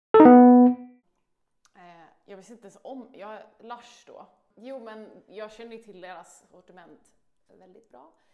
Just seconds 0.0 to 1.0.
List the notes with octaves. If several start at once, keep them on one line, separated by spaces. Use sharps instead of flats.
A4
D#4
B3